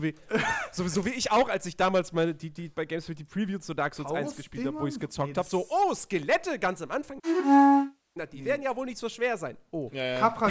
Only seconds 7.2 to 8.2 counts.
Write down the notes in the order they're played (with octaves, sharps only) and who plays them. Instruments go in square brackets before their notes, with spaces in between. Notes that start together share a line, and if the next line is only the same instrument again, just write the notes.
[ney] E4
F#4
C#4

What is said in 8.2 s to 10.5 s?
na, die werden ja wohl nicht so schwer sein. Oh. ja, ja. Capra